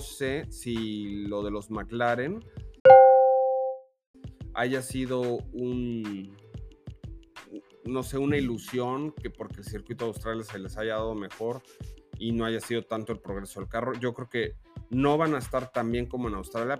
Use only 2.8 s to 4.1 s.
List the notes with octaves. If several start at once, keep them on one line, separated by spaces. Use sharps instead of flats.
C5 G5